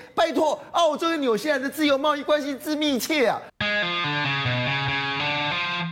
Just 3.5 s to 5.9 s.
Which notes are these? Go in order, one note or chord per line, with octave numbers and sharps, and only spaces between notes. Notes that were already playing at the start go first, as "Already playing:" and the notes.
G#3
F3
D3
C#3
B2
C#3
C#3
D3
F3